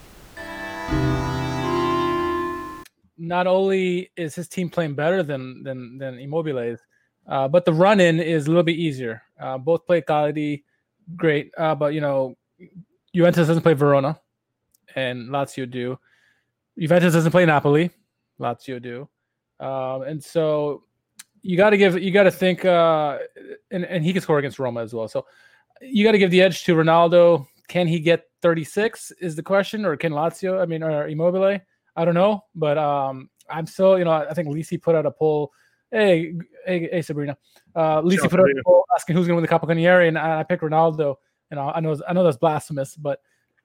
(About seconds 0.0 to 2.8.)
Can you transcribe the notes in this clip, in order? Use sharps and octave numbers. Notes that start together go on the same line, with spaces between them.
G2 E4 A6
E2 C3 C4 D#4 G4
F4